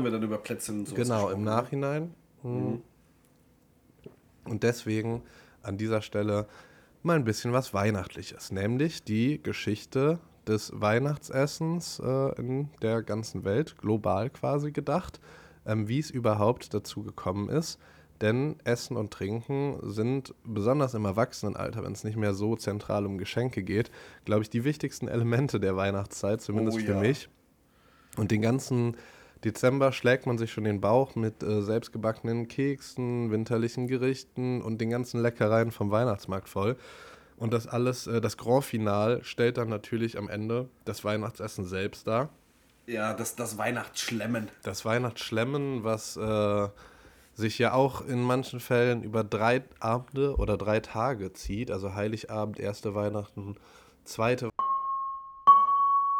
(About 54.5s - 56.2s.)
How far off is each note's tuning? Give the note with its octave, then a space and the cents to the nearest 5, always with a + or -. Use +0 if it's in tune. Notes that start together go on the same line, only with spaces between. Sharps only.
C#6 -40
C#6 +10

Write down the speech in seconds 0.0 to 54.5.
wir dann über Plätze und so. Genau, im ne? Nachhinein. Mhm. mhm. Und deswegen an dieser Stelle mal ein bisschen was Weihnachtliches, nämlich die Geschichte des Weihnachtsessens äh, in der ganzen Welt, global quasi gedacht, ähm, wie es überhaupt dazu gekommen ist. Denn Essen und Trinken sind besonders im Erwachsenenalter, wenn es nicht mehr so zentral um Geschenke geht, glaube ich, die wichtigsten Elemente der Weihnachtszeit, zumindest oh, für ja. mich. Und den ganzen Dezember schlägt man sich schon den Bauch mit äh, selbstgebackenen Keksen, winterlichen Gerichten und den ganzen Leckereien vom Weihnachtsmarkt voll. Und das alles, äh, das Grand Final stellt dann natürlich am Ende das Weihnachtsessen selbst dar. Ja, das, das Weihnachtsschlemmen. Das Weihnachtsschlemmen, was äh, sich ja auch in manchen Fällen über drei Abende oder drei Tage zieht. Also Heiligabend, erste Weihnachten, zweite